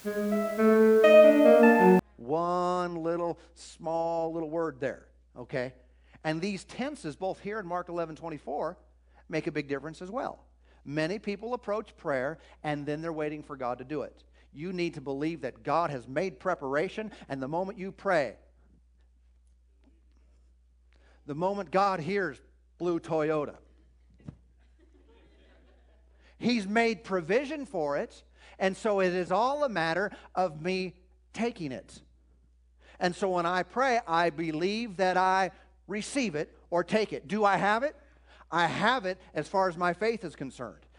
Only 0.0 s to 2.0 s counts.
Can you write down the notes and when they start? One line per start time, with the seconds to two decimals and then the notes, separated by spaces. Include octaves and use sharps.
0.05 G#3
0.32 E5
0.58 A3
1.04 D#5
1.24 D4
1.44 A#3
1.63 A5
1.80 F#3